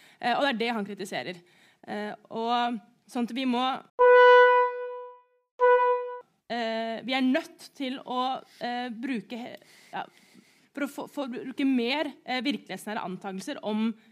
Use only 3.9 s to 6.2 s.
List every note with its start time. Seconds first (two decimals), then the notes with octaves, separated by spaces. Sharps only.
4.01 B4
5.61 B4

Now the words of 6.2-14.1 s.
eh, Vi er nødt til å eh, bruke ja, For å få, for bruke mer eh, virkelighetsnære antakelser om